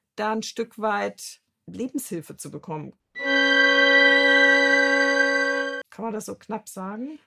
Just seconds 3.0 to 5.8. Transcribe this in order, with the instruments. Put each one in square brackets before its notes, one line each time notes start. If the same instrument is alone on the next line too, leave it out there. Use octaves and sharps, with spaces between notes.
[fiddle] C#4 B4 [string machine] G6 [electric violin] B6